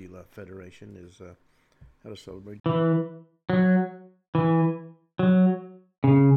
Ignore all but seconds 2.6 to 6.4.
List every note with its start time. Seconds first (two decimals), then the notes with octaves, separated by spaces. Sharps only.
2.66 E3
3.50 F#3
4.35 E3
5.19 F#3
6.04 C#3